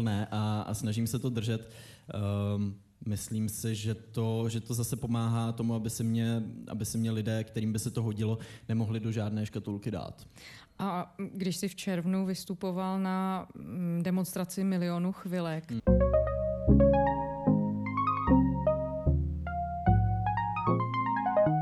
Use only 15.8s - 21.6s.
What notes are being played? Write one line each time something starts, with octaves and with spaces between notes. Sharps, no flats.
C2 A#2 F#3 C5
C#5
D#5
D#5
C2 C3 D#3 G#3 C#4
C#5
G#5
A#5
G#2 D#3 G#3 C4
C6
C#6
D#6
C#6
C#2 C#3 F#3 C4 A#5
D#5
D#2 C#3 F3
F5
A#1 G#2 F3 F#5
G#5
A#5
D#6
A#2 F3 G#3 C4 C#6
C6
C6
A#5
G#5
F#5
D#5
D#3 F#5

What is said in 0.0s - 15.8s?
ne a, a snažím se to držet. Uh, Myslím si, že to, že to zase pomáhá tomu, aby si, mě, aby si mě lidé, kterým by se to hodilo, nemohli do žádné škatulky dát. A když jsi v červnu vystupoval na mm, demonstraci milionu chvilek, hmm.